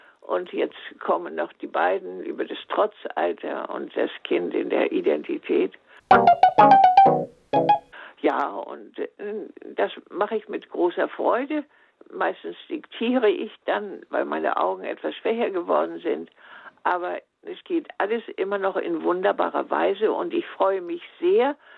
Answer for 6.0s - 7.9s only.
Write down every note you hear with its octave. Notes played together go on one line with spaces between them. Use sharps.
B2 G3 A#3 F#5
F5
F#5
D#3 G#3 C#4 G#5
G5
F#5
G5
D#3 F#3 B3
C#3 E3 G#3 G#5
G#5